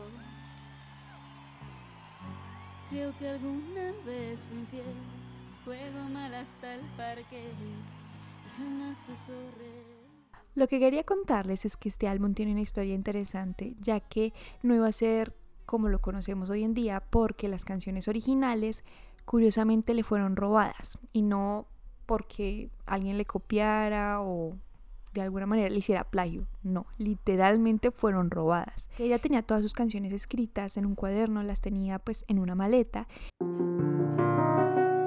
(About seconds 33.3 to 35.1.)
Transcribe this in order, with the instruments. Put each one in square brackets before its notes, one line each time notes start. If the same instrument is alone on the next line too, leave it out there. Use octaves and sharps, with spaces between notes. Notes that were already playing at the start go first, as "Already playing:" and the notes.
[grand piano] F3
F3
D3
A#2
A#2
D#4
F#4
F#4